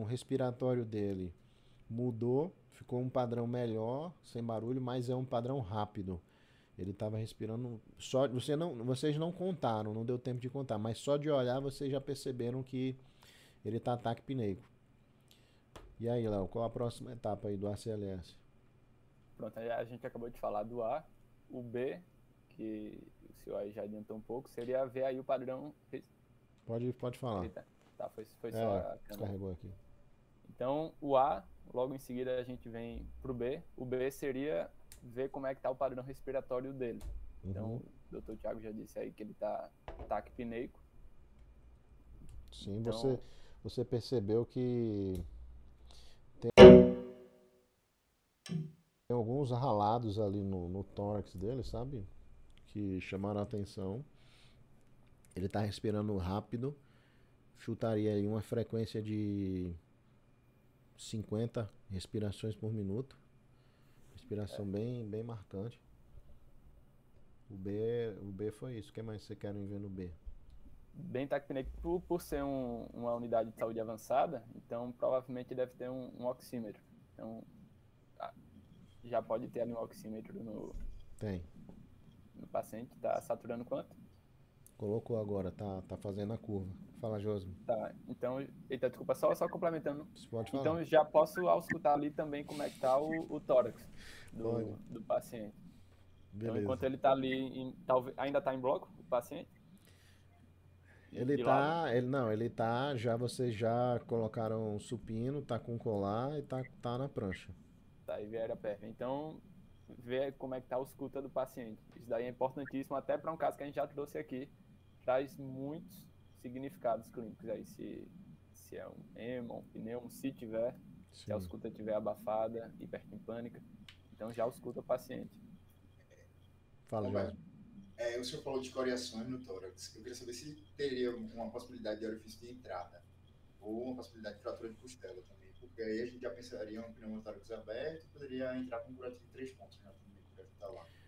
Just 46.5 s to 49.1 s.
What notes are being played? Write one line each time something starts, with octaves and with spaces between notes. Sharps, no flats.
G2 B2 F#3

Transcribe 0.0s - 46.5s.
respiratório dele mudou, ficou um padrão melhor, sem barulho, mas é um padrão rápido. Ele estava respirando só, você não, vocês não contaram, não deu tempo de contar, mas só de olhar vocês já perceberam que ele está ataque pineico. E aí, Léo, qual a próxima etapa aí do ACLS? Pronto, a gente acabou de falar do A, o B, que o senhor aí já adiantou um pouco, seria ver aí o padrão. Pode, pode falar. Eita. Tá, foi, foi é, só a descarregou aqui. Então, o A, logo em seguida a gente vem pro B. O B seria ver como é que tá o padrão respiratório dele. Então, uhum. o doutor Tiago já disse aí que ele tá taquipneico. Sim, então... você, você percebeu que tem